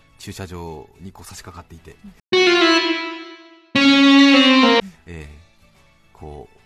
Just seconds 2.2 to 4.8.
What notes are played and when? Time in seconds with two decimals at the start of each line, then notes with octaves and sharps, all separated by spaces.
2.33 F#4
2.47 F4
2.61 E4
3.76 C#4
4.34 C4
4.63 A#3